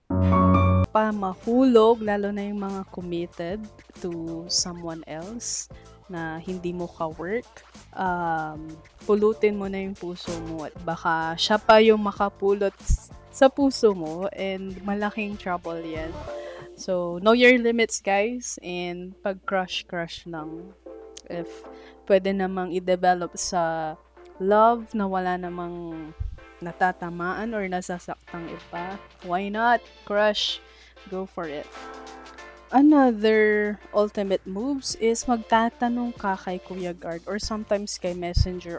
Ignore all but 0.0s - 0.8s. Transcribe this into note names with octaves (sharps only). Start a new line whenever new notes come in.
F#2
F#2 C#6
F#2 D6